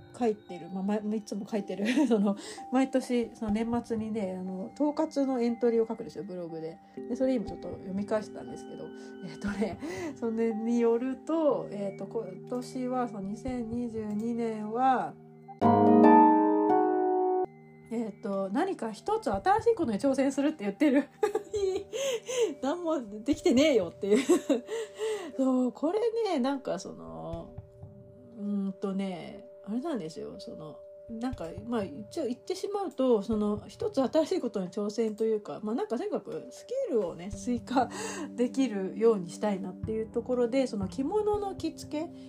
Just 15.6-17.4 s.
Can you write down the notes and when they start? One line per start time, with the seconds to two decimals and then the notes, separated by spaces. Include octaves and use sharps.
15.61 G#2 A#3 B5 C6
15.86 D#5
16.03 G#3 D#4 A5 D6
16.69 F#4